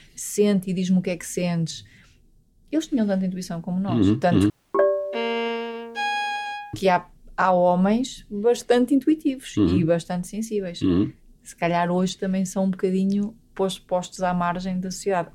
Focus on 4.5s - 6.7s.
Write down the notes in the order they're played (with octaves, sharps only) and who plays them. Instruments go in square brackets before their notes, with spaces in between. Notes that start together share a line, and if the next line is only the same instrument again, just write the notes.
[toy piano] G4 D5
[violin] A#3
G#5